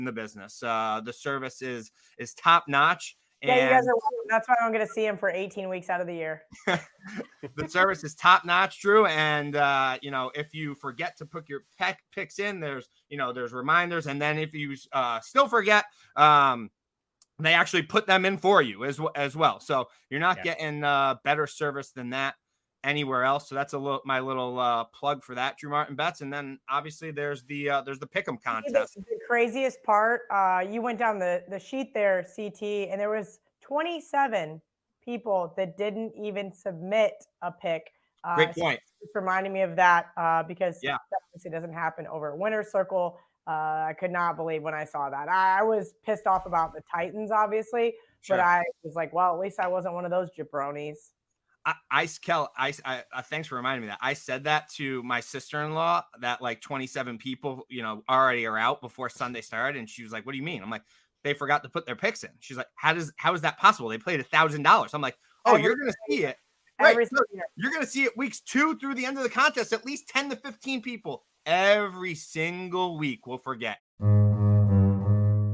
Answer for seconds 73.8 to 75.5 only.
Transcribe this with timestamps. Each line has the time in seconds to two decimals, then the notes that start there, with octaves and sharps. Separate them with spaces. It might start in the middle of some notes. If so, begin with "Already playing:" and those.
74.01 G#2
74.35 G#2
74.69 G2
75.03 G#2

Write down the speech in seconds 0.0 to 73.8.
the business. Uh, the service is is top notch. Yeah, you guys are. That's why I'm going to see him for 18 weeks out of the year. the service is top notch, Drew. And uh, you know, if you forget to put your pec picks in, there's you know there's reminders, and then if you uh, still forget, um, they actually put them in for you as as well. So you're not Yeah. getting uh, better service than that anywhere else. So that's a little my little uh, plug for that, Drew Martin bets. And then obviously there's the uh, there's the pick'em contest. the craziest part, uh, you went down the, the sheet there, CT, and there was 27 people that didn't even submit a pick. Uh, Great so point. It's reminding me of that uh, because Yeah. obviously doesn't happen over at Winner Circle. Uh, I could not believe when I saw that. I, I was pissed off about the Titans, obviously, Sure. but I was like, well, at least I wasn't one of those jabronis. I, I Kel, I, I, uh, thanks for reminding me that I said that to my sister-in-law that like 27 people, you know, already are out before Sunday started, and she was like, "What do you mean?" I'm like, "They forgot to put their picks in." She's like, "How does how is that possible? They played a thousand dollars." I'm like, "Oh, you're gonna see it." Every Right, you're gonna see it weeks two through the end of the contest. At least 10 to 15 people every single week will forget.